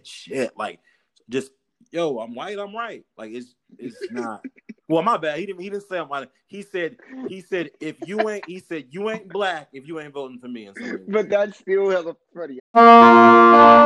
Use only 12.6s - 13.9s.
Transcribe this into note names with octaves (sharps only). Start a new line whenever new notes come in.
A#3
F4
A#3
D4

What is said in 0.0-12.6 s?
shit. Like just yo, I'm white, I'm right. Like it's it's not. well, my bad. He didn't. He didn't say I'm white. He said he said if you ain't. He said you ain't black if you ain't voting for me. And but that's still hella funny.